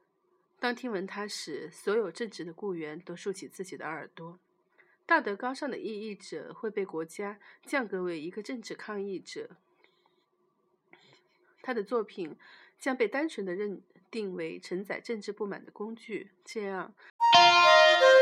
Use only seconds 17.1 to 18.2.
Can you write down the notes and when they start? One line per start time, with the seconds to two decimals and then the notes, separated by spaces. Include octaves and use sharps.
17.21 A#5
17.35 F4
17.64 D#5
18.00 C5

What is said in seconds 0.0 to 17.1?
当听闻他时，所有正直的雇员都竖起自己的耳朵。道德高尚的异议者会被国家降格为一个政治抗议者。他的作品将被单纯的认定为承载政治不满的工具，这样